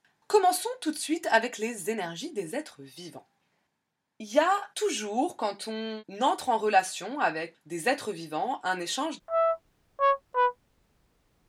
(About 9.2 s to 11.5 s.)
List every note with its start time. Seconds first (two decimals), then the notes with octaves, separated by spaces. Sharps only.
9.31 E5
10.01 C#5
10.36 B4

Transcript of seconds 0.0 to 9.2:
Commençons tout de suite avec les énergies des êtres vivants. Il y a toujours, quand on entre en relation avec des êtres vivants, un échange